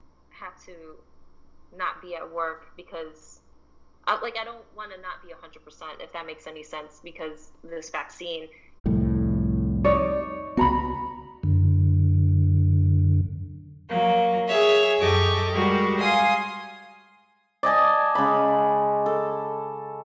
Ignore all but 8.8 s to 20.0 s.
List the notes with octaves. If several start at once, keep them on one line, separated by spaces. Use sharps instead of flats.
C2 F2 A2
D#4 C#5 D5
C#2 B3 F#4 A#5 B5
F#2 D3
F#3 A#3
G#4 C#5 E5
F#2 G4 A4 D#5 C#6 D6
G3 G#3 F#4 G4 A#4
F5 G#5 C6 D#6
D5 D#5 G#5 A5
C#3 G#3 B5
A4